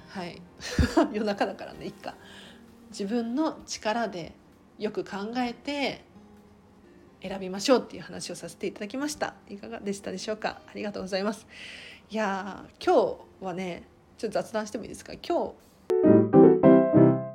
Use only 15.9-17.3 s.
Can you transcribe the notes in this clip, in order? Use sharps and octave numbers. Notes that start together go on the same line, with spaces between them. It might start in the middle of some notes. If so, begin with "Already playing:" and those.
Already playing: F#4 A4
A2 G3 D#4
E3 G3 C4 G4
F#4 A4
E3 G3 C4 C5 E5
C3 E3 G3 D#4